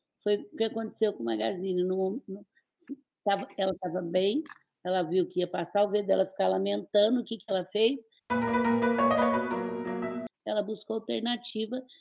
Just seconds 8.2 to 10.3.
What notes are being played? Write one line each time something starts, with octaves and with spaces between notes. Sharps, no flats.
A#2 B4
A#4
A#3
B4
A#2 A#4
A#3 B4
A#2 C#5
D#5
A#3 B4
C#5
B2 B4
F#3 A#3 A#4
B2
F#3 A#3
B2 E5